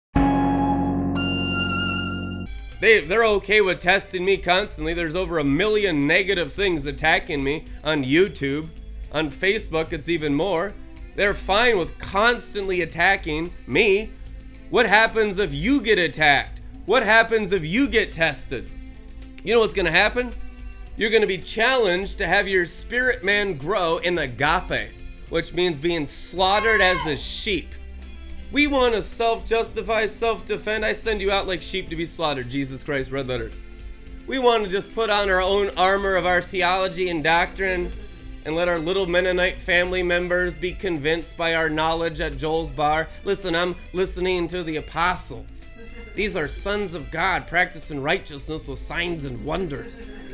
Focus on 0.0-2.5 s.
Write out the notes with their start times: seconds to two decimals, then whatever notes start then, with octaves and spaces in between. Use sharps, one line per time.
0.16 F#1 F3 C#4 G#5
1.16 F6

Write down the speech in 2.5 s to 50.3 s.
They, they're okay with testing me constantly. There's over a million negative things attacking me on YouTube. On Facebook, it's even more. They're fine with constantly attacking me. What happens if you get attacked? What happens if you get tested? You know what's going to happen? You're going to be challenged to have your spirit man grow in agape, which means being slaughtered as a sheep. We want to self justify, self defend. I send you out like sheep to be slaughtered. Jesus Christ, red letters. We want to just put on our own armor of our theology and doctrine and let our little Mennonite family members be convinced by our knowledge at Joel's bar. Listen, I'm listening to the apostles. These are sons of God practicing righteousness with signs and wonders.